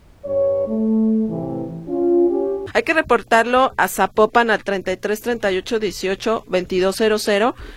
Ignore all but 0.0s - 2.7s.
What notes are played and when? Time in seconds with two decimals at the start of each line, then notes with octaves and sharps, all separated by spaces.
0.24 G2 C#5
0.68 A3
1.28 A2 C3 E3
1.88 C#4 F4
2.29 C#4 G4